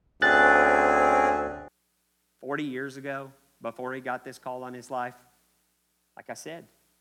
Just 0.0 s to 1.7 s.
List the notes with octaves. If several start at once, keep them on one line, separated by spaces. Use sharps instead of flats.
D2 C4 C#4 G#4 F#6 A6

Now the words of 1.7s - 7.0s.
40 years ago, before he got this call on his life? Like I said,